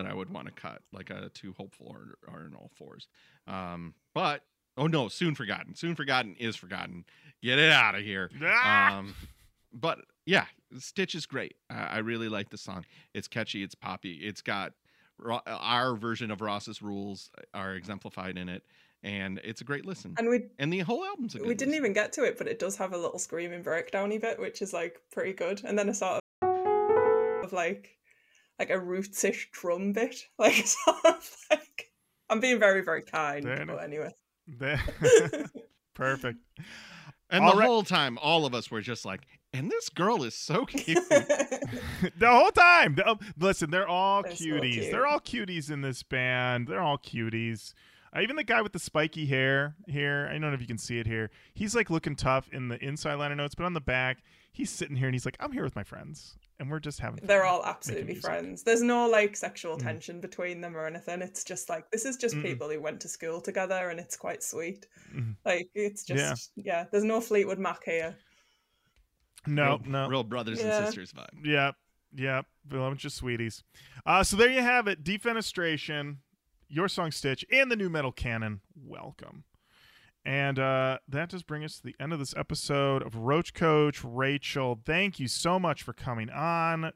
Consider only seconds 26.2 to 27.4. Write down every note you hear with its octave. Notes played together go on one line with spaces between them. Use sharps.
F#4
G#4
A4
B4
A4